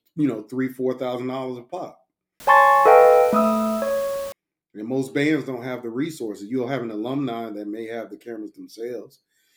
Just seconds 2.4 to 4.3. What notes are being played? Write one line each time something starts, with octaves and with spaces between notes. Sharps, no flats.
C#5 G#5 A5 C6 C#6 A6
A4 B4 D#5 F5 G5
A3 D#6 E6
C#5